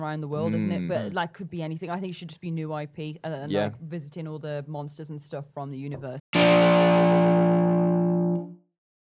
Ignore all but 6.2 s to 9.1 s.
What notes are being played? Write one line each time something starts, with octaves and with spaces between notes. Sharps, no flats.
F3 D4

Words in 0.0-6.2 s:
around the world, isn't it? Mm. But like could be anything. I think it should just be new IP and, and Yeah. like visiting all the monsters and stuff from the universe.